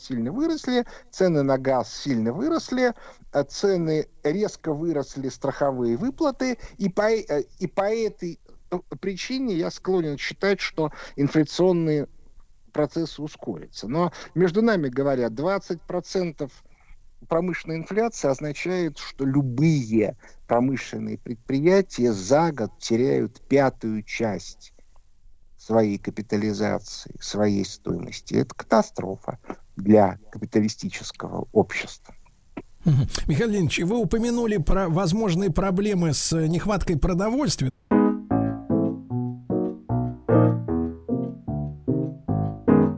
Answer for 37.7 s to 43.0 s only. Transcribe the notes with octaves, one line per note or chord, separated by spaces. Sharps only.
G#3 B3 D#4
A1
G#2 E3 A3 C4
B2
F#3 A#3 D#4
B1
A#2 F3 A#3 D#4
E2
C3 F3 A#3
D2
C3 D#3
G#1
F#2 D#3 G#3 B3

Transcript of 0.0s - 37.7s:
сильно выросли, цены на газ сильно выросли, э, цены резко выросли, страховые выплаты. И по, э, и по этой э, причине я склонен считать, что инфляционные процессы ускорятся. Но между нами говоря, 20% промышленной инфляции означает, что любые промышленные предприятия за год теряют пятую часть своей капитализации, своей стоимости. Это катастрофа для капиталистического общества. Михаил Леонидович, вы упомянули про возможные проблемы с нехваткой продовольствия